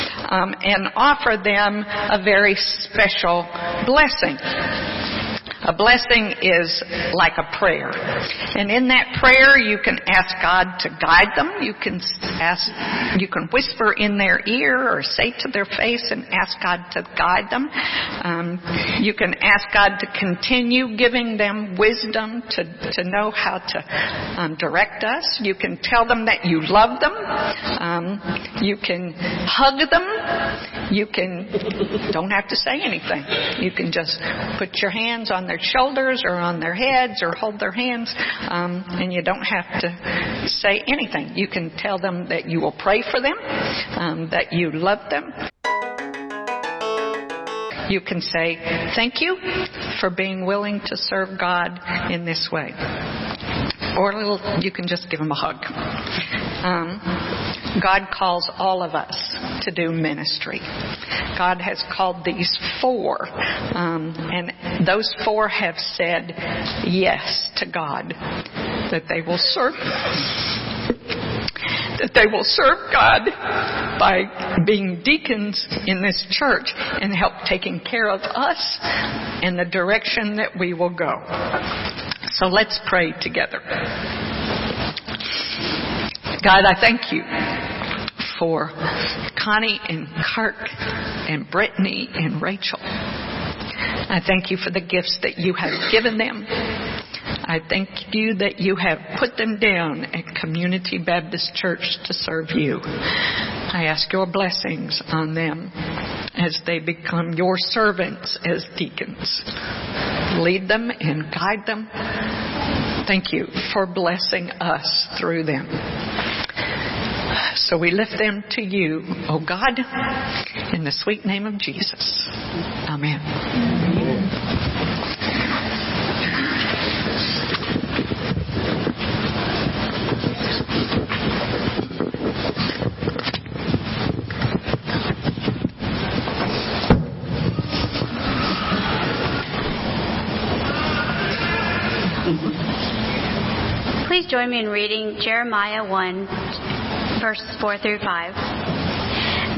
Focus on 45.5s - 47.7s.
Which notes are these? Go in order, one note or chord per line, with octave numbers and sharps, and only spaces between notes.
G#3 B5
B3
C#3
C#3
G#3
B3
E3 A5
A3
C#3
C#3
E3
A3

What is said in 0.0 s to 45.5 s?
um, and offer them a very special blessing. A blessing is like a prayer. And in that prayer, you can ask God to guide them. You can ask, you can whisper in their ear or say to their face and ask God to guide them. Um, you can ask God to continue giving them wisdom to, to know how to um, direct us. You can tell them that you love them. Um, you can hug them. You can, don't have to say anything. You can just put your hands on their shoulders or on their heads or hold their hands, um, and you don't have to say anything. You can tell them that you will pray for them, um, that you love them.